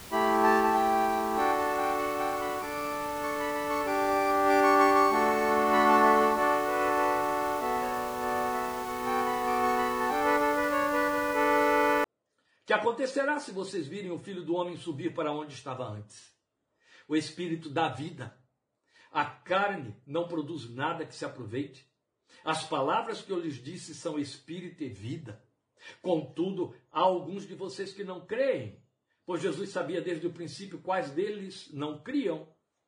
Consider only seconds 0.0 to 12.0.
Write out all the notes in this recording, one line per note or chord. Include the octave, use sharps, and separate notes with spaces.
A3 E4 G4 B5
A5
A5
G5
D4 F#4 A4 G5
A5
G5
F#5
G5
C#6
B5
D4 A4 D6
C#6
B5
B5
C#6
D4 G4 D6
D6
C#6
C#6
C#6
A3 D4 F#4 A4
B5
A5
E5
D5
D4 F#4 A4 D5
B4
B4
B3 F#4 A4 E5
C#5
D5
D5
E5
B3 F#4 A4 F#5
G5
B5
D6
C#6
B5
A5
D4 A4 G5
B4
A4
B4
C#5
B4
B4
D4 A4